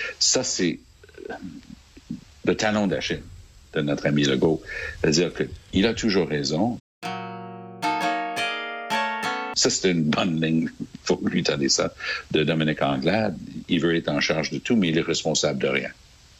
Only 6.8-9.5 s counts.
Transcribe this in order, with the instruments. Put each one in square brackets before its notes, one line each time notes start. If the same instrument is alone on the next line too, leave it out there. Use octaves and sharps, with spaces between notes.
[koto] A#2 F#3
A#3 D#4 A4
A#3 D#4 C#5
G#4 D5 D#5 F5
A3 A#4 C#5 A5
B3 C#4 A4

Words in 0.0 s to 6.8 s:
Ça, c'est euh, le talon d'Achille de notre ami Legault. C'est-à-dire qu'il a toujours raison.